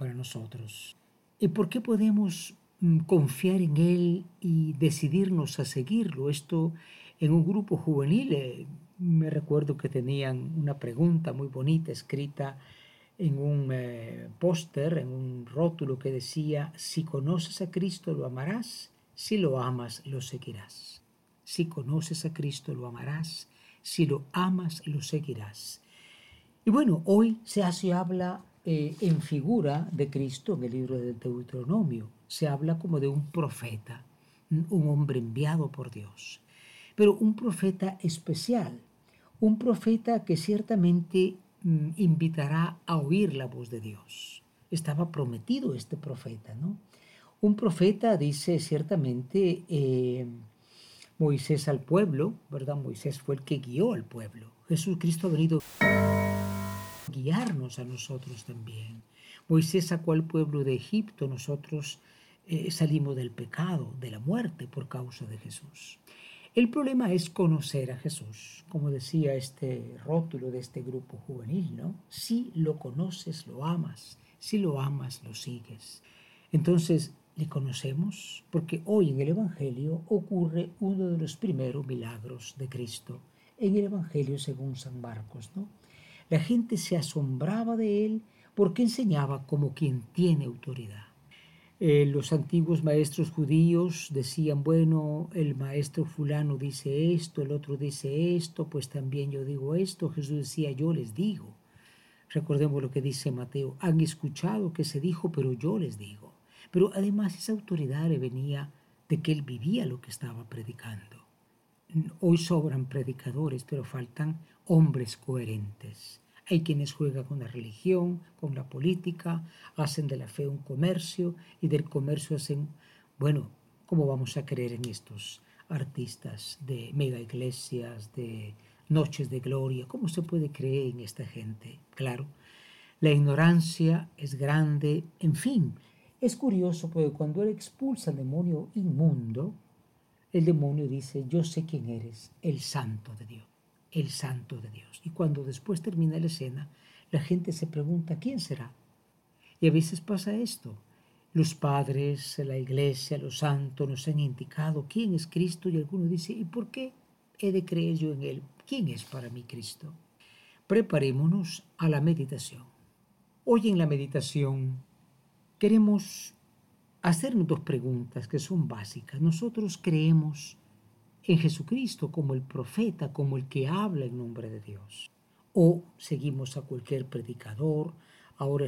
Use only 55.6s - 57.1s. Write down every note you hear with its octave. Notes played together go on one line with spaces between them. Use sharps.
G1 A#6 C#7